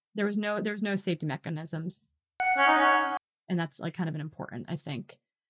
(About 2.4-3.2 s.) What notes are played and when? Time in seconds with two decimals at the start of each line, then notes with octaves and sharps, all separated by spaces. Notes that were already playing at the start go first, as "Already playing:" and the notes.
Already playing: F#5
2.58 C#4
2.68 D#4
2.77 C#4